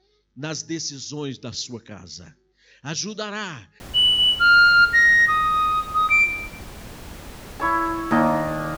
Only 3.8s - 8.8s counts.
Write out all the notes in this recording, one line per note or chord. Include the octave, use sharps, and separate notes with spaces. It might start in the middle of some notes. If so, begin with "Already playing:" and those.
F#7
F6
A#6
D#6
D#6
D7
E4 C#5 A5
D#2 A#3 D4 D#5